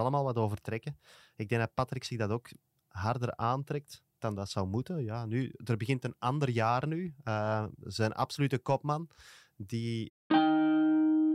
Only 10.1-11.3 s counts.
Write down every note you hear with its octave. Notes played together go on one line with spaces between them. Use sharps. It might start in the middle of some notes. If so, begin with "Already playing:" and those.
D#4 G5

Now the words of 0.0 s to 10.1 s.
allemaal wat overtrekken. Ik denk dat Patrick zich dat ook harder aantrekt dan dat zou moeten. Ja, nu, er begint een ander jaar nu. Eh, zijn absolute kopman, die